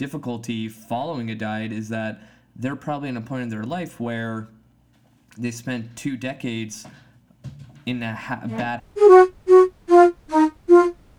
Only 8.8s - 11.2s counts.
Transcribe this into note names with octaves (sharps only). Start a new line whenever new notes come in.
G#4
F#4
F#4
F4
D#4
F4